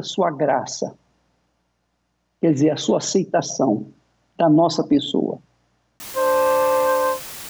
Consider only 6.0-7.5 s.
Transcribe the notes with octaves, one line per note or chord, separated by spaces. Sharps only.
D4 C5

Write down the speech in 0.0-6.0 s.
sua graça, quer dizer, a sua aceitação da nossa pessoa.